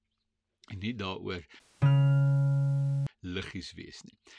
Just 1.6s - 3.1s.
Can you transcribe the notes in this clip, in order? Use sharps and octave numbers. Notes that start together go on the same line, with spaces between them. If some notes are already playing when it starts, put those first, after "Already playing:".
C#3 F6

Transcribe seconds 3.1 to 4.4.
liggies wees nie.